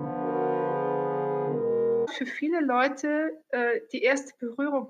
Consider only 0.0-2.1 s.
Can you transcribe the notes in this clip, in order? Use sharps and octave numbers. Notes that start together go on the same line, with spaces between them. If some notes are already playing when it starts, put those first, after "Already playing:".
Already playing: D3 F3 B3
F#4 A#4
G#4 B4
B2 G#3 B3 F#4 A#4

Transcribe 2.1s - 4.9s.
für viele Leute äh, die erste Berührung